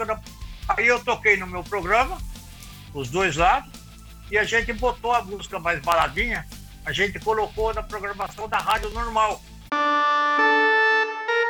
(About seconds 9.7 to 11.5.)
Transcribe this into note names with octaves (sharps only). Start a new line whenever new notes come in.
D4
A4
A#4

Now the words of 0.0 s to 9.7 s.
Na... Aí eu toquei no meu programa, os dois lados e a gente botou a música mais baladinha, a gente colocou na programação da rádio normal.